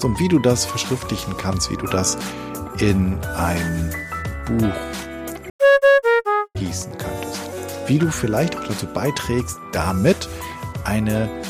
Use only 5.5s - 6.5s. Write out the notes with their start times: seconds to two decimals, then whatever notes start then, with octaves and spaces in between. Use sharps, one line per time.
5.61 C#5
5.82 C#5
6.04 A#4
6.25 G#4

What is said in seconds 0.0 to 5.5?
und wie du das verschriftlichen kannst, wie du das in ein Buch